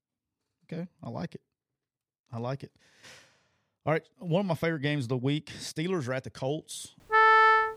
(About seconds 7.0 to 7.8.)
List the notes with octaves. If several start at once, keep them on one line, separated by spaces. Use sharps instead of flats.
A4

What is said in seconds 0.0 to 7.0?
Okay, I like it. I like it. All right, one of my favorite games of the week. Steelers are at the Colts.